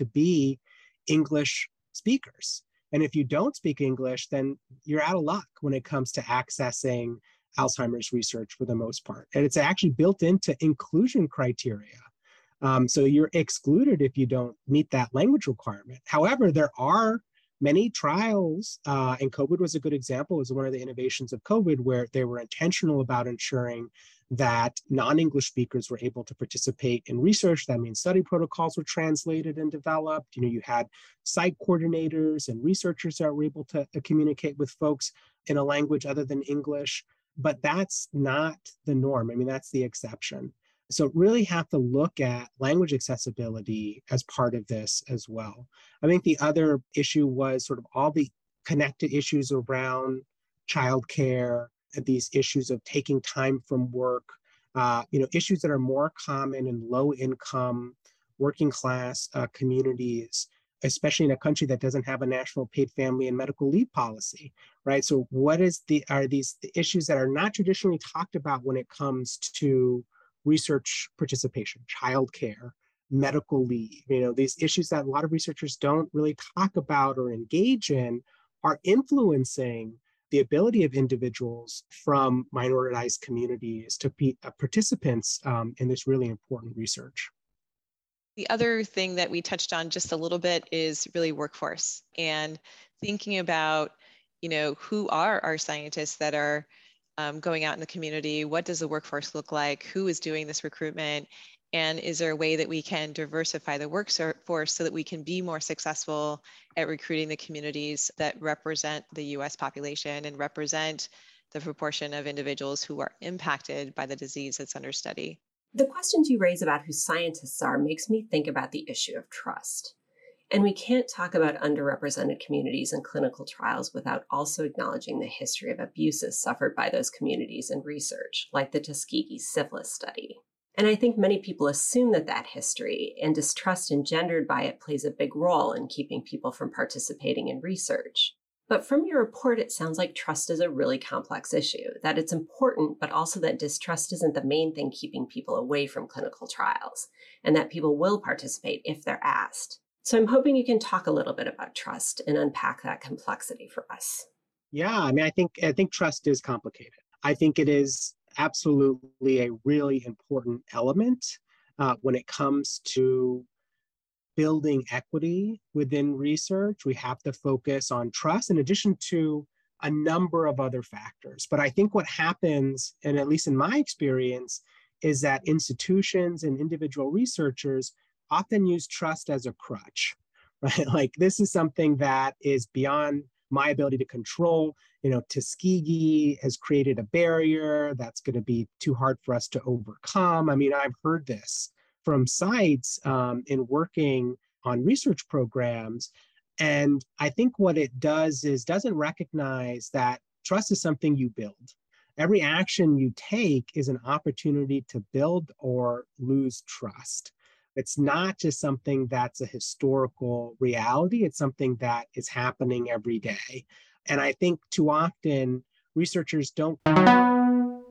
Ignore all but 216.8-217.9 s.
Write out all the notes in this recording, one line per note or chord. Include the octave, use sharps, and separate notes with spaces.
D#3
F#3
B3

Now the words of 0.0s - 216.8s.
be English speakers. And if you don't speak English, then you're out of luck when it comes to accessing Alzheimer's research for the most part. And it's actually built into inclusion criteria. Um, so you're excluded if you don't meet that language requirement. However, there are many trials, uh, and COVID was a good example, was one of the innovations of COVID, where they were intentional about ensuring that non English speakers were able to participate in research. That means study protocols were translated and developed. You know, you had site coordinators and researchers that were able to, to communicate with folks in a language other than English. But that's not the norm. I mean, that's the exception. So, really have to look at language accessibility as part of this as well. I think the other issue was sort of all the connected issues around childcare these issues of taking time from work, uh, you know, issues that are more common in low income, working class uh, communities especially in a country that doesn't have a national paid family and medical leave policy right so what is the are these the issues that are not traditionally talked about when it comes to research participation childcare medical leave. You know, these issues that a lot of researchers don't really talk about or engage in are influencing the ability of individuals from minoritized communities to be uh, participants um, in this really important research. The other thing that we touched on just a little bit is really workforce and thinking about, you know, who are our scientists that are um, going out in the community? What does the workforce look like? Who is doing this recruitment? And is there a way that we can diversify the workforce so that we can be more successful at recruiting the communities that represent the US population and represent the proportion of individuals who are impacted by the disease that's under study? The questions you raise about who scientists are makes me think about the issue of trust. And we can't talk about underrepresented communities in clinical trials without also acknowledging the history of abuses suffered by those communities in research, like the Tuskegee syphilis study. And I think many people assume that that history and distrust engendered by it plays a big role in keeping people from participating in research. But from your report, it sounds like trust is a really complex issue, that it's important, but also that distrust isn't the main thing keeping people away from clinical trials, and that people will participate if they're asked. So I'm hoping you can talk a little bit about trust and unpack that complexity for us. Yeah, I mean, I think I think trust is complicated. I think it is absolutely a really important element uh, when it comes to building equity within research. We have to focus on trust in addition to a number of other factors. But I think what happens, and at least in my experience, is that institutions and individual researchers often use trust as a crutch, right? Like this is something that is beyond my ability to control. You know, Tuskegee has created a barrier that's going to be too hard for us to overcome. I mean, I've heard this from sites um, in working on research programs. And I think what it does is doesn't recognize that trust is something you build. Every action you take is an opportunity to build or lose trust. It's not just something that's a historical reality, it's something that is happening every day. And I think too often researchers don't